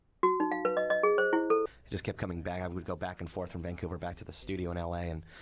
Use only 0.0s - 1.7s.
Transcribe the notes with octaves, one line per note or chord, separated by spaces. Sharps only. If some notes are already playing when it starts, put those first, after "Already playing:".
F#4
D#4
F5
B4
D#5
D#5
G#4
C5
E4
A4